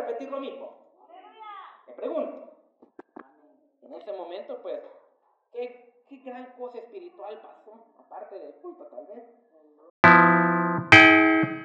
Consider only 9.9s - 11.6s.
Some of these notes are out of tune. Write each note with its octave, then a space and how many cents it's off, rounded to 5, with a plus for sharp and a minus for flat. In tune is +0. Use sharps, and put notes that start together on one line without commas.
F3 +0 B3 +20 E4 +0
E4 -45 G#4 +20 G5 -15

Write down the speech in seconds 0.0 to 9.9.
repetir lo mismo. Me pregunto, en ese momento, pues, ¿qué, qué gran cosa espiritual pasó? Aparte del culto, tal vez.